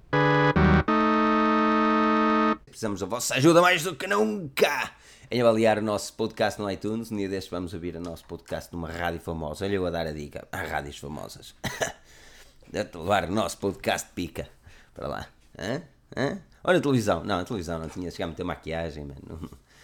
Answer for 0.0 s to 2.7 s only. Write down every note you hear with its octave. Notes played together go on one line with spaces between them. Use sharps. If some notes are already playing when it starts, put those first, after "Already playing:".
D3 G#4 B4
D#2 F#3 G3
A3 D#4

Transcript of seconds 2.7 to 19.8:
que precisamos da vossa ajuda mais do que nunca em avaliar o nosso podcast no iTunes. Um dia destes vamos ouvir o nosso podcast numa rádio famosa. Olha eu a dar a dica. Há rádios famosas. Deve levar o nosso podcast pica para lá. Hã? Hã? Olha a televisão. Não, a televisão não tinha chegado a meter maquiagem, mano.